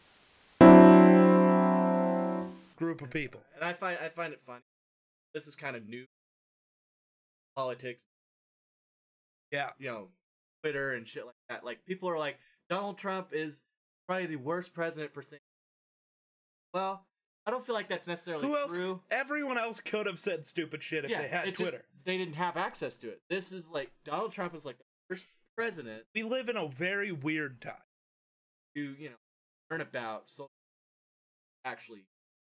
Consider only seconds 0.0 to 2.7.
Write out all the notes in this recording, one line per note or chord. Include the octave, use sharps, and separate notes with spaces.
F#3 C4 D4 E4